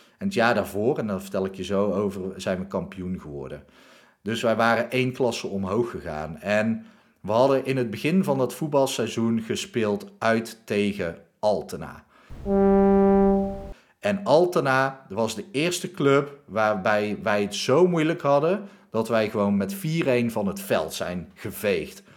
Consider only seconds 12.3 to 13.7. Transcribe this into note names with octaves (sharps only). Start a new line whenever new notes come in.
G3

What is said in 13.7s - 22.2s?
En Altena was de eerste club waarbij wij het zo moeilijk hadden dat wij gewoon met 4-1 van het veld zijn geveegd.